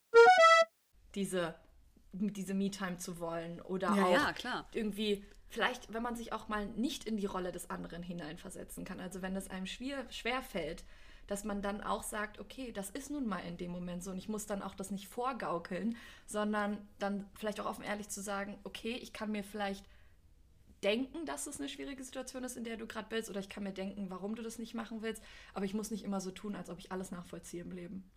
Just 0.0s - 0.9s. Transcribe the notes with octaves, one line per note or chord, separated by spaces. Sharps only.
A#4
F#5
E5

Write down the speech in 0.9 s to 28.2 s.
diese, diese Me-Time zu wollen. Oder Ja, auch ja, klar. irgendwie, vielleicht, wenn man sich auch mal nicht in die Rolle des anderen hineinversetzen kann. Also wenn es einem schwer, schwer fällt, dass man dann auch sagt, okay, das ist nun mal in dem Moment so und ich muss dann auch das nicht vorgaukeln, sondern dann vielleicht auch offen ehrlich zu sagen, okay, ich kann mir vielleicht denken, dass es eine schwierige Situation ist, in der du gerade bist, oder ich kann mir denken, warum du das nicht machen willst, aber ich muss nicht immer so tun, als ob ich alles nachvollziehe im Leben.